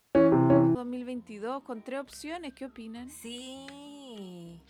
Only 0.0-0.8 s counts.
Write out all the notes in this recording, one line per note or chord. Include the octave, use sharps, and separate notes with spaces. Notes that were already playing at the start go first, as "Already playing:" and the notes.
E3 C#4
C3
E3 C#4